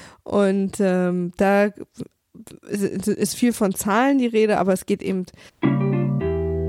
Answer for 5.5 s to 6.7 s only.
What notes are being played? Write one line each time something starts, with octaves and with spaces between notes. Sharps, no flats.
C#3 G3 A#3 C#4 E4
G4
D4 F4
E2 E3 G4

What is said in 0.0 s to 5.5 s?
Und ähm, da ist viel von Zahlen die Rede, aber es geht eben